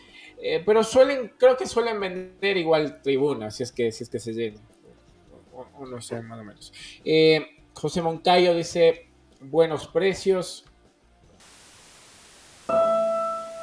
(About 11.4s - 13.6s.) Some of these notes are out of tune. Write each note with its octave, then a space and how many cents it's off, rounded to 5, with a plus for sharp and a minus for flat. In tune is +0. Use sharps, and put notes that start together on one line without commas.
E5 +10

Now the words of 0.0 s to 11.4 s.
eh, pero suelen, creo que suelen vender igual tribuna, si es que, si es que se llena. O, no sé, más o menos. Eh, José Moncayo dice, buenos precios.